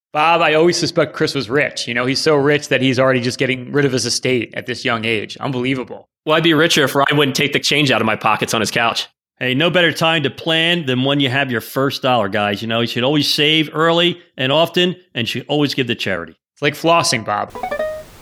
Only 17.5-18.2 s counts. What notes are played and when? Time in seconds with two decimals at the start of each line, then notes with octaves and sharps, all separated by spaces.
17.55 B4
17.63 F#5
17.71 D5
17.79 D#5